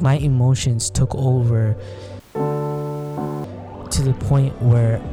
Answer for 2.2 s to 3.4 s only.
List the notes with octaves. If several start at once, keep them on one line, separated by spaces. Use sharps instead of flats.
D2 D3 A4
D2 D3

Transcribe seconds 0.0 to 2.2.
my emotions took over